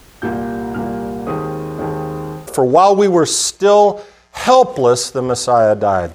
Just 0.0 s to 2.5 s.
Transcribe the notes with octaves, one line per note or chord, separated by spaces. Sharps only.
C2 A#2 G3 A#3 G6
C2 A#2 G3 A#3 F6
D#2 D#3 G#3 C4 D#6
D#2 D#3 G#3 C4